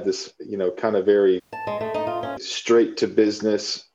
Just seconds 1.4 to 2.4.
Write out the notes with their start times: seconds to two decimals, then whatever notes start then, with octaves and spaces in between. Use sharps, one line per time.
1.53 A5
1.67 G#3
1.81 A3
1.94 D#4
2.07 F4
2.23 C#4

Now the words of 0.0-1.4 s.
this you know kind of very